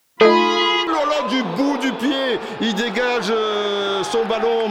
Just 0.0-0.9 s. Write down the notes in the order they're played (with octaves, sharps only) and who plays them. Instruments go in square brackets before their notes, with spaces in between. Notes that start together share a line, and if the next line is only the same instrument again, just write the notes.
[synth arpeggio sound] A3 D#4 [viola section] F4 B5 [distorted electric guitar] G#4 [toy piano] A4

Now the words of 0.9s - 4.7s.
Là, du bout du pied. Il dégage euh, son ballon.